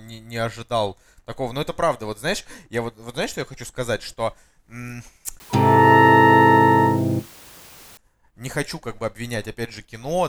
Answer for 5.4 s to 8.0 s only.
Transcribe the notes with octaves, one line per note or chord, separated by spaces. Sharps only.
G#2 C3 E3 A4 A#5